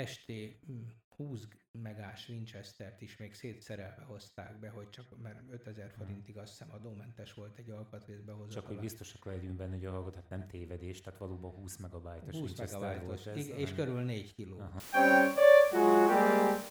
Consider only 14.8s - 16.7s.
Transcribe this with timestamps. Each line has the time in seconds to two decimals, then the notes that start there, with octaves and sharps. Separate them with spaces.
14.94 G3 C4 C#4 C#5 G5
15.36 C#5 D5
15.72 F#3 G#3 F4 F#4
16.08 G3 G#3 A#3 C4 G4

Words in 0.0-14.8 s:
ST 20 hm, megás Winchester-t is még szétszerelve hozták be, hogy csak mert 5000 forintig azt hiszem adómentes volt egy alkatrész behozott. Csak hogy biztosak legyünk benne, hogy a hallgatók hát nem tévedés, tehát valóban 20 megabájtos 20 megabájtos, ez, és hanem... körül 4 kiló, Aha.